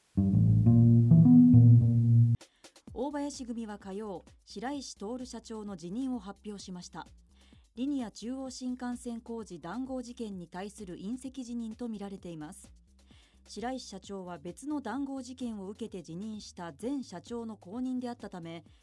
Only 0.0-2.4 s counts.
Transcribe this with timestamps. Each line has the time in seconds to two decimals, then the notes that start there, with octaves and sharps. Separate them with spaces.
0.17 G2
0.33 A1
0.66 A#2
1.11 E3
1.25 B3
1.53 A#2
1.81 A#2